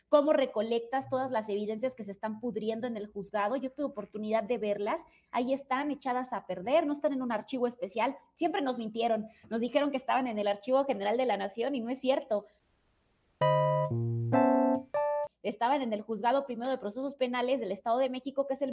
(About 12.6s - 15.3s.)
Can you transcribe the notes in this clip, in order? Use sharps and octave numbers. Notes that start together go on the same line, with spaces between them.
D3 C5 D#5 B5
A#2
B3 C#4 C5 E5 F#5 A5
D5 A5